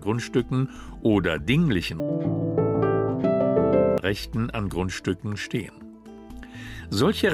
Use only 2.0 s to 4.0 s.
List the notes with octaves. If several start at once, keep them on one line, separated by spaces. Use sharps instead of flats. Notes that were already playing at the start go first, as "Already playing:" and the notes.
Already playing: D3 D5
E3
A1
E3
A1 A4
A1
G4
E3
C3
G3 E5
C3 D5
E2 A4
G3 C5